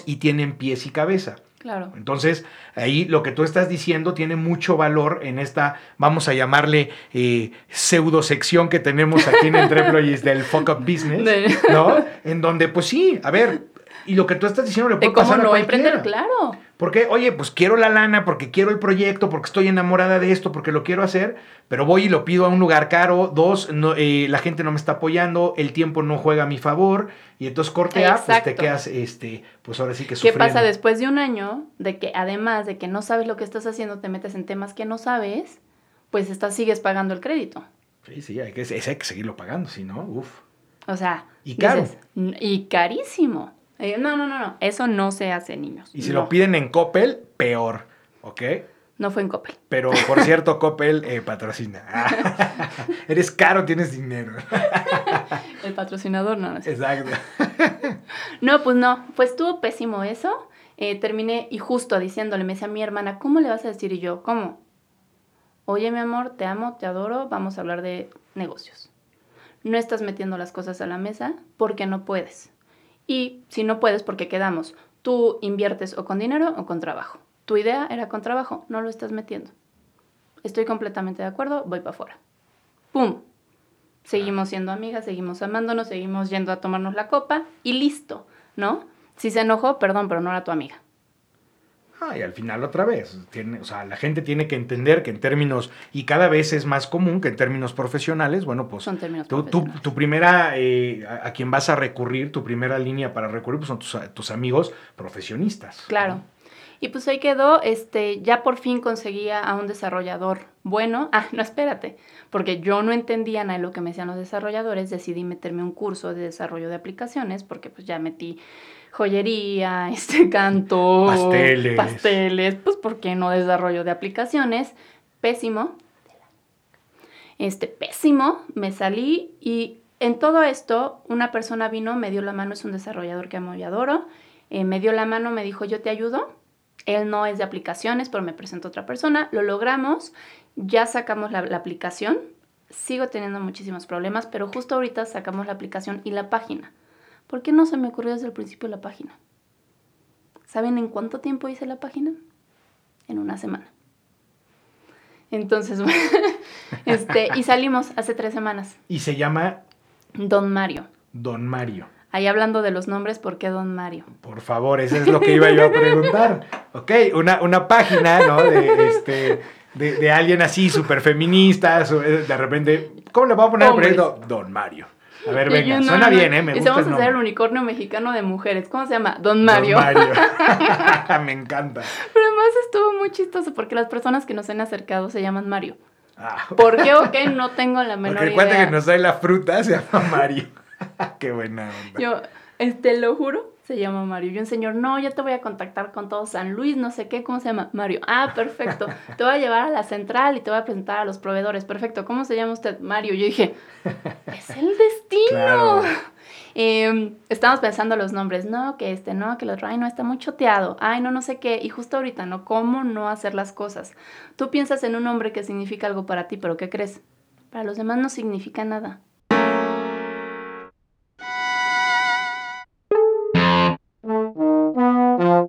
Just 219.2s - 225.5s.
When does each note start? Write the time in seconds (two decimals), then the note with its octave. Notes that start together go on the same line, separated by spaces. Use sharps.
219.31 F#3 A3 A#3 C#4
221.25 F#5 B5
222.91 G#4 A4
223.35 F2
224.05 A3
224.38 D#3
224.75 B3
225.18 F3